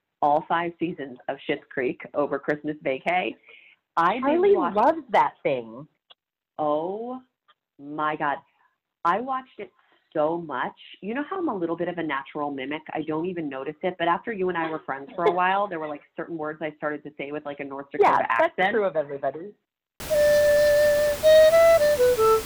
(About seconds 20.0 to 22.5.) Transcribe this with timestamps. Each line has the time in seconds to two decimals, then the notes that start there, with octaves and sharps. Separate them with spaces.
20.10 D#5
20.14 D5
21.24 D#5
21.51 E5
21.79 D5
21.98 B4
22.17 A4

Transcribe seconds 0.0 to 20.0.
all five seasons of Schitt's Creek over Christmas vacay. I really loves that thing. Oh my God. I watched it so much. You know how I'm a little bit of a natural mimic? I don't even notice it. But after you and I were friends for a while, there were like certain words I started to say with like a North Dakota Yeah, accent. that's true of everybody.